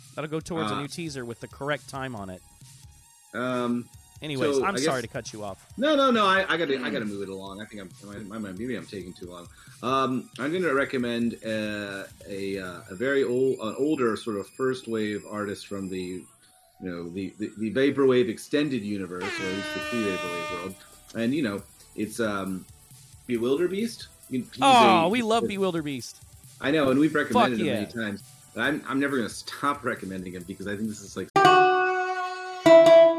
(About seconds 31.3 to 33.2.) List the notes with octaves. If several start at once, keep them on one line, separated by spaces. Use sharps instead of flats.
G4
F#4
E4
E4